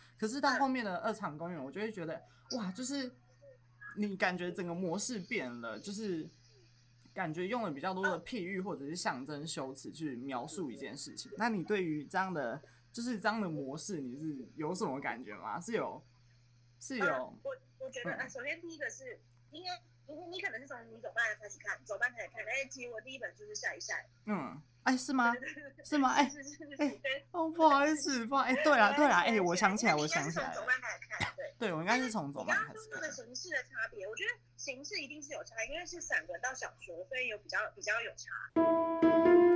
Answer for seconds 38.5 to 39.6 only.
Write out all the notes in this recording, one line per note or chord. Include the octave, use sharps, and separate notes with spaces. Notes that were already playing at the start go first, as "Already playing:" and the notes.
E4
E4
F4